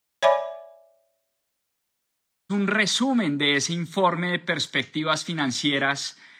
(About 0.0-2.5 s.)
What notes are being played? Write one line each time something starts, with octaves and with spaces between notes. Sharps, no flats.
C#5 D5 E5 G#5 B5 D6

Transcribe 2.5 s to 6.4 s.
un resumen de ese informe de perspectivas financieras